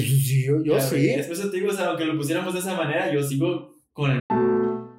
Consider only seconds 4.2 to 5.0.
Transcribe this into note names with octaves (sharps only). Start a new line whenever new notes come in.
B2 A3 A5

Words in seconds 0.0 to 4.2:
Sí, yo, yo sí. Eso te digo, o sea, aunque lo pusiéramos de esa manera, yo sigo con el